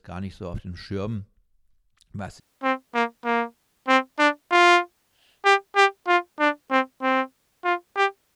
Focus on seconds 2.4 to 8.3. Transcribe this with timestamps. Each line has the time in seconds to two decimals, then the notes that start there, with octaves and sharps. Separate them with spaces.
2.63 C4
2.94 A#3
3.25 A#3
3.88 C4
4.19 D4
4.51 F4
5.45 G4
5.76 G4
6.08 F4
6.39 D4
6.71 C4
7.02 C4
7.64 F4
7.96 G4